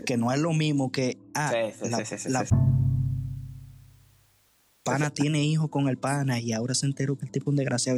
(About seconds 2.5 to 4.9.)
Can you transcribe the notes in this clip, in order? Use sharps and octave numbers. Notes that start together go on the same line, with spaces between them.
G1 C3 A3